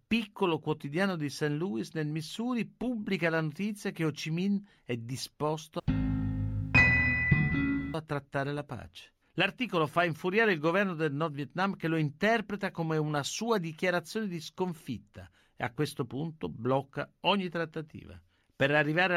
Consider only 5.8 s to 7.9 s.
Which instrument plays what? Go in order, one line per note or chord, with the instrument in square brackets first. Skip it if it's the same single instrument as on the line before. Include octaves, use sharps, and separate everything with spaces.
[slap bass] G#1 G2 C4
[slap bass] E2 B2 [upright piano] B6 D#7
[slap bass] D3 A3
D2 C#4